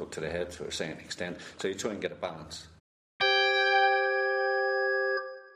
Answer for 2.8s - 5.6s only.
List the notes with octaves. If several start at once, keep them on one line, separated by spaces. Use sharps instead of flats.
G4 C5 G5 G#6